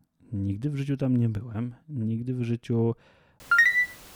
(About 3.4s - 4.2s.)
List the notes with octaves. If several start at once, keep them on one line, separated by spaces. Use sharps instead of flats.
F6
A#6
B6